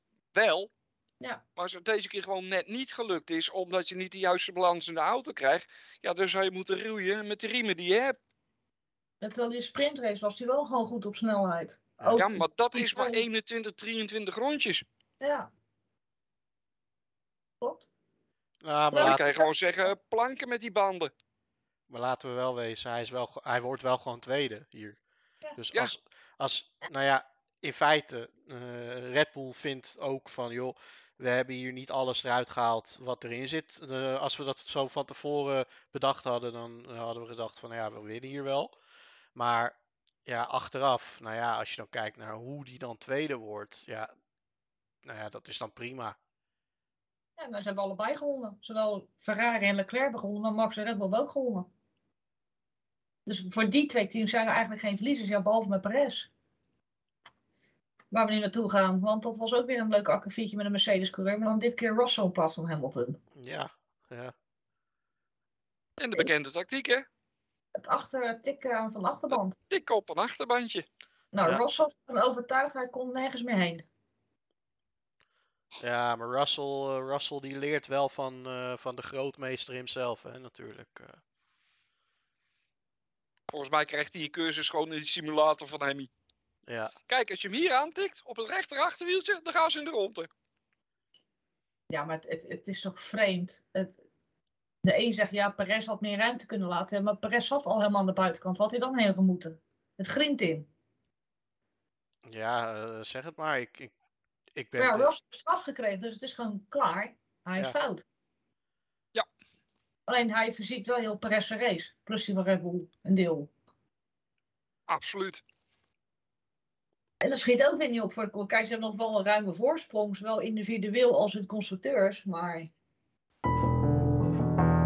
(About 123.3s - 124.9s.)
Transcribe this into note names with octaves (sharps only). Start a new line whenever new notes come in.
E1 B5
E1
D3
D3
E2
B2
E2